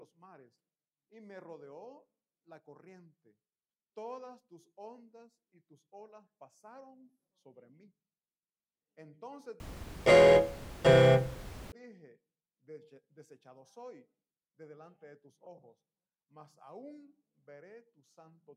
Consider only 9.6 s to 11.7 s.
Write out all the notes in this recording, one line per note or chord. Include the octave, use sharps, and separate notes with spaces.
E2 B2 G#3 C#4 F4
C2 C3 E3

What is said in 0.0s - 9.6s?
los mares y me rodeó la corriente. Todas tus ondas y tus olas pasaron sobre mí. Entonces